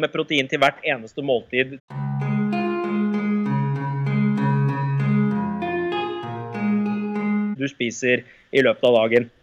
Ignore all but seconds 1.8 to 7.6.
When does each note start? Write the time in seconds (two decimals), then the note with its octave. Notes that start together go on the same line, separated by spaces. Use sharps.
1.90 C#2
2.21 G#3
2.53 F4
2.84 G#3
3.14 G#3
3.46 C#3
3.76 C#3
4.06 G#3
4.37 C#3
4.69 C#3
5.00 G#3
5.31 F2
5.62 F4
5.92 G#4
6.23 A#2
6.55 G#3
6.86 G#4
7.15 G#3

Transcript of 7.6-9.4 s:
du spiser i løpet av dagen.